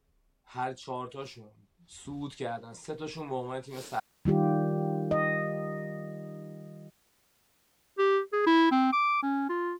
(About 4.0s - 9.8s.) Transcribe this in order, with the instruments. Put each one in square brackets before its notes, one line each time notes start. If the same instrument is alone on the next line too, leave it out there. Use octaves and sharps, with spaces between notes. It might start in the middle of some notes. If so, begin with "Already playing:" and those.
[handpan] D#3 G3 F4 G4
D#5
[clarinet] G4
G#4
E4
C4
D6
C#4
F4